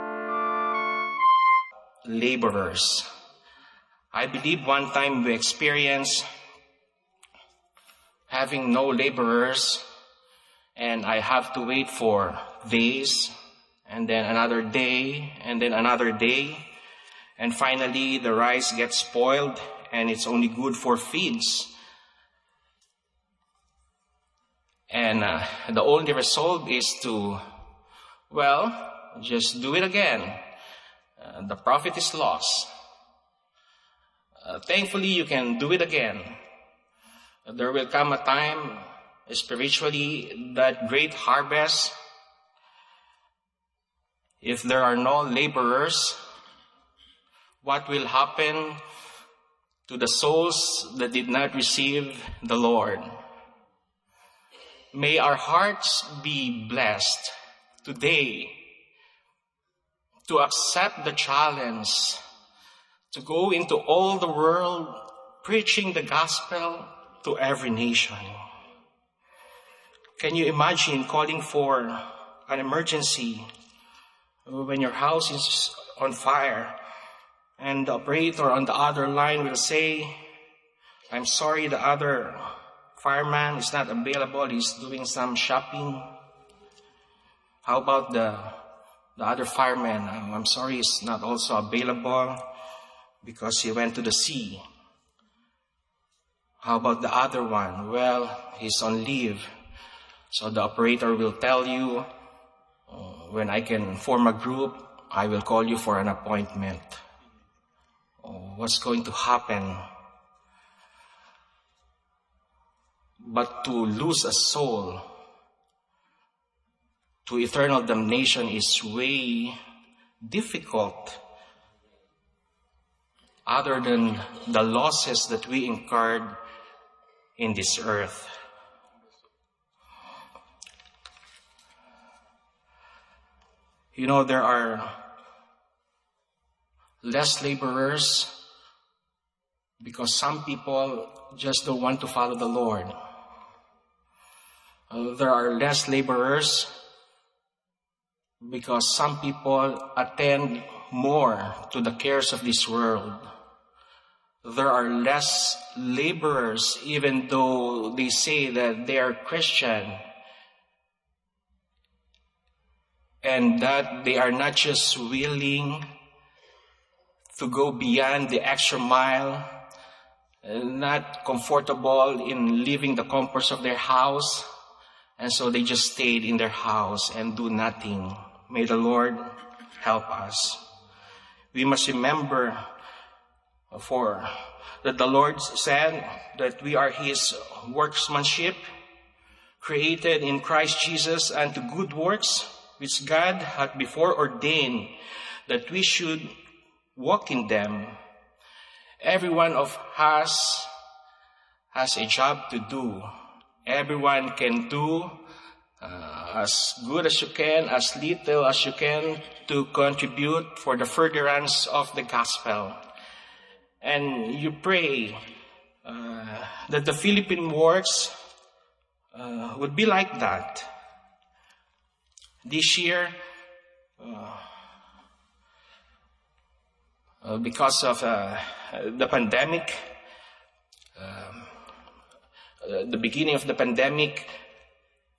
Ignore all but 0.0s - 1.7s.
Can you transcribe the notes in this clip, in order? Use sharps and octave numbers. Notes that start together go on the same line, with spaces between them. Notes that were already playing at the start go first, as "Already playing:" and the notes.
Already playing: A3 D4 F4
D6
C#6
C6